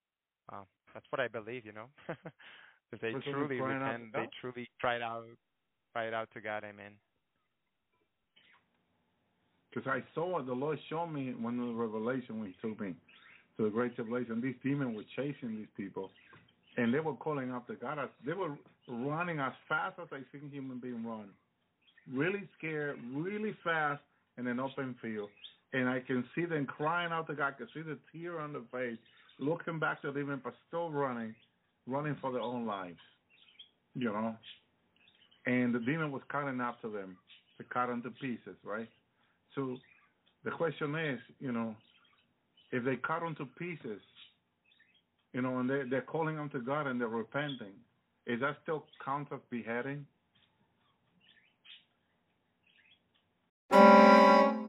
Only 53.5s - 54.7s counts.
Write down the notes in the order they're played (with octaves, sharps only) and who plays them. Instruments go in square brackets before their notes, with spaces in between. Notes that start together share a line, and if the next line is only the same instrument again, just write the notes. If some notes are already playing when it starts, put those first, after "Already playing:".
[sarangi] G3 [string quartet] A3 C4 [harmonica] C#4 [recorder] B5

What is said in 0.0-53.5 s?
Uh, that's what I believe. You know, if they Person truly repent, they truly cried out, cried out to God. Amen. Because I saw it, the Lord showed me one of the revelation when he told me to the great tribulation. These demons were chasing these people. And they were calling out to God. They were running as fast as I seen human being run. Really scared, really fast in an open field. And I can see them crying out to God. I can see the tear on their face, looking back to them, but still running, running for their own lives. You know? And the demon was cutting after them to cut them to pieces, right? So the question is, you know, if they cut them to pieces, you know, and they, they're calling them to God and they're repenting, is that still count as beheading?